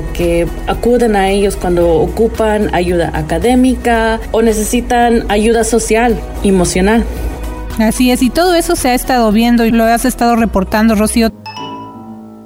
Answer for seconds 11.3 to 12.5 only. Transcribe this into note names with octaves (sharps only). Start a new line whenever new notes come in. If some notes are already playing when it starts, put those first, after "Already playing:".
Already playing: G#2
A5
A1 B5
A2